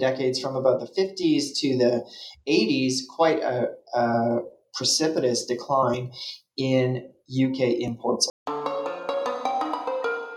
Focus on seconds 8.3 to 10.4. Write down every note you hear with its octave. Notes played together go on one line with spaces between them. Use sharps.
D3
C#5
F3
C#5
B3
G5
D#4
B5
C5
A#4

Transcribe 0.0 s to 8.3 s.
decades from about the 50s to the 80s, quite a, a precipitous decline in UK imports